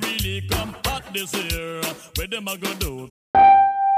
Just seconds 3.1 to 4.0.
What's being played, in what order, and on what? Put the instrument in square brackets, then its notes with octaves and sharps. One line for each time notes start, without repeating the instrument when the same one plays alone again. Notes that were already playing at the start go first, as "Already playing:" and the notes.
[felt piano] G5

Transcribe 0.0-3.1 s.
really come hot this year. Where them a go do